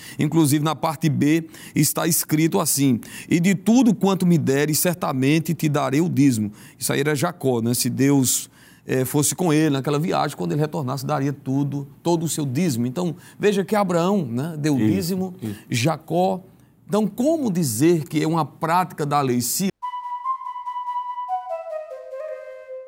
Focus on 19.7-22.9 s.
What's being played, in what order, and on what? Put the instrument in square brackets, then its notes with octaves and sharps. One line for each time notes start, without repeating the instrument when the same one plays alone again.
[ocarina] B5
B5
C6
B5
B5
B5
B5
F#5
E5
D#5
C5
C5
D#5
C5